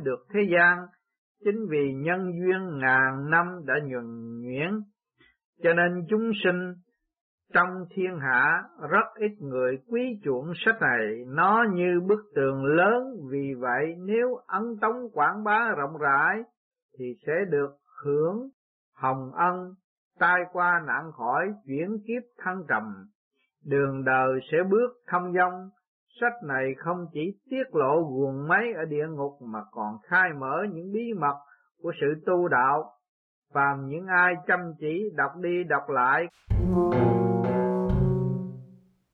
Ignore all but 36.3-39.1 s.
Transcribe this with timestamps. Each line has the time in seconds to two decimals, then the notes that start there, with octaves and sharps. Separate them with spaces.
36.50 A2 F3
36.62 F#3
36.73 F3
36.92 B2
36.97 A#2 F#3
37.43 B2 F#3
37.89 C3 F#3